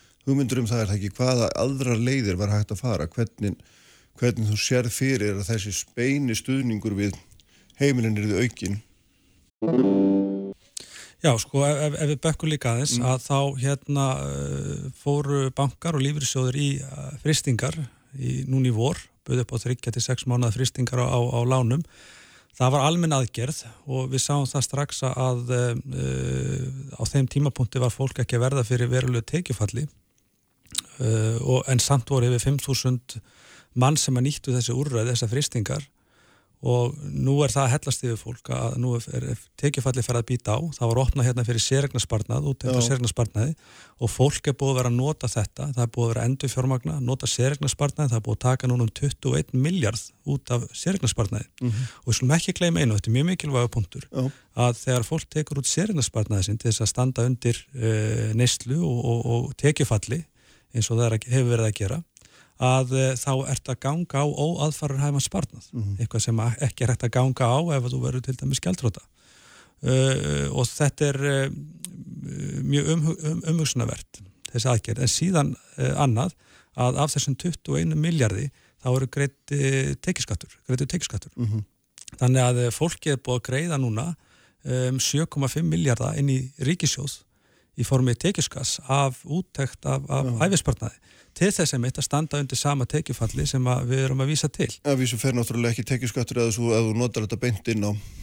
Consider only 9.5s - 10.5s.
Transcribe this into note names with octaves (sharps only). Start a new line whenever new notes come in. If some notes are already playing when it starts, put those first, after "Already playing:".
A2
E3
B2
C3
G2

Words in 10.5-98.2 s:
Já, sko, ef, ef við bökkum líka aðeins mm. að þá hérna fóru bankar og lífrisjóður í fristingar í núni í vor, bauð upp á 3-6 mánuða fristingar á, á, á lánum. Það var almenn aðgerð og við sáum það strax að uh, á þeim tímapunkti var fólk ekki að verða fyrir verulegu tekjufalli. Uh, en samt voru yfir 5.000 mann sem að nýttu þessi úrræð, þessar fristingar og nú er það að hellast yfir fólk að nú er tekjufalli fyrir að býta á, það var opnað hérna fyrir sérregnarspartnað, út eftir sérregnarspartnaði og fólk er búið að vera að nota þetta. Það er búið að vera endur fjármagna, nota sérregnarspartnaði það er búið að taka núna um 21 miljard út af sérregnarspartnaði mm -hmm. og við slum ekki gleyma einu, þetta er mjög mikilvæga punktur Já. að þegar fólk tekur út sérregnarspartnaði sin til þess að standa undir uh, neyslu og, og, og tekjufalli eins og það hefur verið að gera að uh, þá ert að ganga á óaðfarur hæfum spartnað, mm -hmm. eitthvað sem ekki er hægt að ganga á ef þú verður til dæmis skjaldróta uh, og þetta er uh, mjög um, um, umhugsunavert þessi aðgerð, en síðan annað að af þessum 21 miljardi þá eru greiði tekiskattur greiði tekiskattur mm -hmm. þannig að fólki er búið að greiða núna um 7,5 miljardar inn í ríkisjóð í formið tekjuskas af úttekt af, af æfispartnaði til þess að mitt að standa undir sama tekjufalli sem við erum að vísa til. Að vísu fer náttúrulega ekki tekjuskattur eða þú, notar þetta beint inn á,